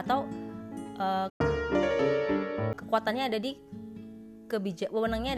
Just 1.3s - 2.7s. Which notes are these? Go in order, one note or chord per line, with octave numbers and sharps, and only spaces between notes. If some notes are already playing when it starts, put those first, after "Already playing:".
D2 A#4
D3 G3 D4 F4 D5
C#5
A#4
C#3 A4
G3 D4
A2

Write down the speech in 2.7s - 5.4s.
kekuatannya ada di kebijak wewenangnya